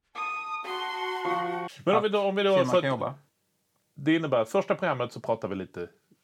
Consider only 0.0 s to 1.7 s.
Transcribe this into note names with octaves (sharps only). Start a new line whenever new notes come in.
A5 D#6
F#4 C6
F3 C#6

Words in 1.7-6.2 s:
Men om vi då- om vi då- man kan jobba. Det innebär att första programmet så pratar vi lite